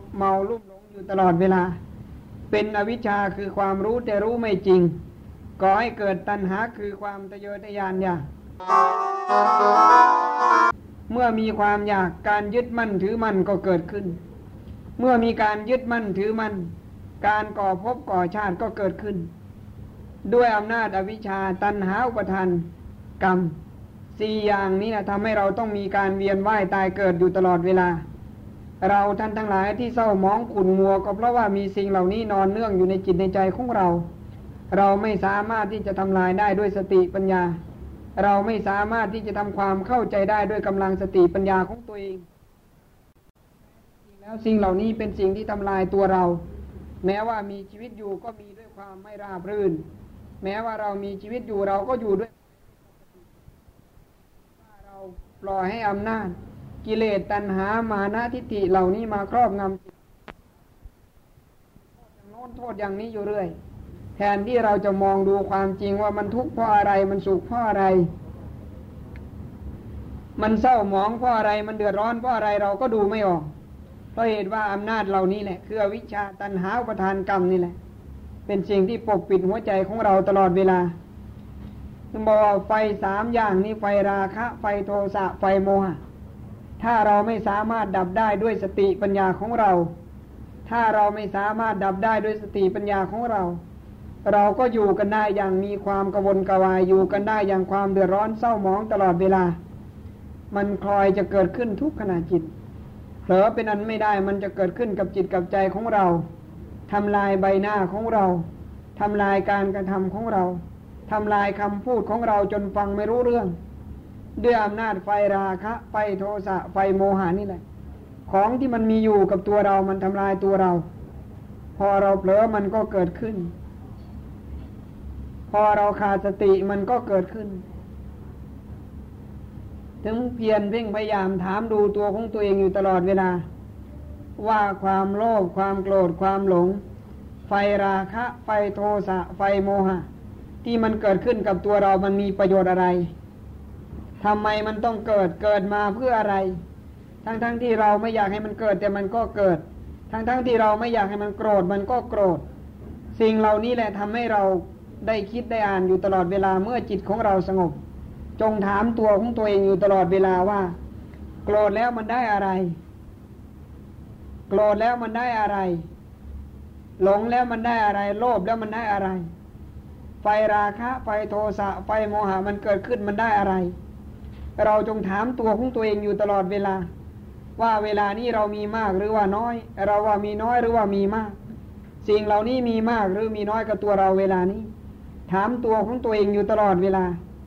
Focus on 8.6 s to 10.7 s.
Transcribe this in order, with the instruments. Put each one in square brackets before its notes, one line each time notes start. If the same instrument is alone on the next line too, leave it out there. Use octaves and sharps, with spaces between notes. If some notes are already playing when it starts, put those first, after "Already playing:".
Already playing: [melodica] F#3
A3 G4
F#4
F#4
F#4
G#3 B3 G#4
A3 B3 A4
G#3 B3 G#4
A3 E4 A4
B3 F4 B4
D4
A3
F4
B4
A#3 E4 A#4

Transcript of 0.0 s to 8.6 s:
เมาลุ่ม อยู่ตลอดเวลาเป็นอวิชชาคือความรู้แต่รู้ไม่จริงก่อให้เกิดตัณหาคือความทะเยอทะยานอยาก